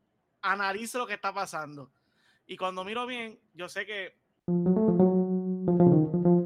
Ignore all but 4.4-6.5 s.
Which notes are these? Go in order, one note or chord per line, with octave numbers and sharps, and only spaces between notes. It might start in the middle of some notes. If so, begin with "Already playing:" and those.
F3
F#3
A3
F3
F#3
F3
F3
C#3
D#3
F3
F3